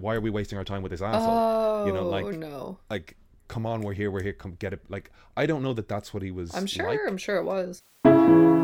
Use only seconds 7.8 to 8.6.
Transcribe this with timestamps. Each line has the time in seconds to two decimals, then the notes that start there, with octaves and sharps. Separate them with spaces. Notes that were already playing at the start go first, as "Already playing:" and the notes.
8.05 C#3 E4
8.28 E3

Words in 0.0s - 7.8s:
Why are we wasting our time with this asshole? Oh, you know, like, no. like, come on, we're here, we're here, come get it. Like, I don't know that that's what he was I'm sure. like, I'm sure it was.